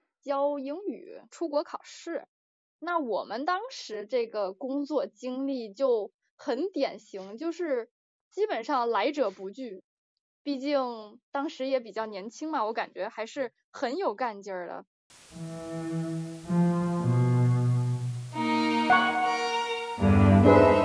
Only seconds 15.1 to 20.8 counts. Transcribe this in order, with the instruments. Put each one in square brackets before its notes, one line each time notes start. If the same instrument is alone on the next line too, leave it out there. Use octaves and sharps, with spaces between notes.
[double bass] E3
F3
B2
[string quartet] A#3 D#4 A#4
[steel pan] F#5 C#6
[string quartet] A#4
E2 G2 D3
[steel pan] D4 G#4 B4 [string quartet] D#4 C5 E5